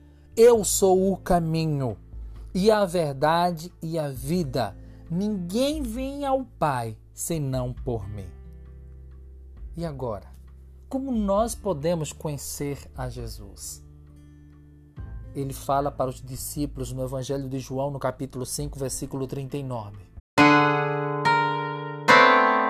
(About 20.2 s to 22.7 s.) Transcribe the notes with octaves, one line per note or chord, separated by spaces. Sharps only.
D3 G#4 F#5
A#4
A3 B3 C4 C#5 D5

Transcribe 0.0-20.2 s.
Eu sou o caminho, e a verdade e a vida. Ninguém vem ao Pai senão por mim. E agora? Como nós podemos conhecer a Jesus? Ele fala para os discípulos no Evangelho de João, no capítulo 5, versículo 39.